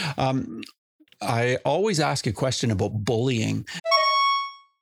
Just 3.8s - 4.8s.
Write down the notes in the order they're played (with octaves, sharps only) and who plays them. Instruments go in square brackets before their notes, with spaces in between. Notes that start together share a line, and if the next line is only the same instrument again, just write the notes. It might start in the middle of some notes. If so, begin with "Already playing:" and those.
[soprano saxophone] E5
C#6
D#5
C#6